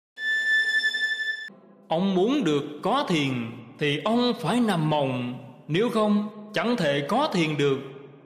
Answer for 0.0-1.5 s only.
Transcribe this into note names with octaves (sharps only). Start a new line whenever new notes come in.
A6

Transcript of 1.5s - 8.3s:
Ông muốn được có thiền thì ông phải nằm mộng, Nếu không, chẳng thể có thiền được.